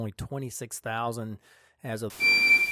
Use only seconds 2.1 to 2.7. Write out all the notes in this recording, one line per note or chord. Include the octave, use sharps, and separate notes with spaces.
D7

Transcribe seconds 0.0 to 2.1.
only 26,000 as of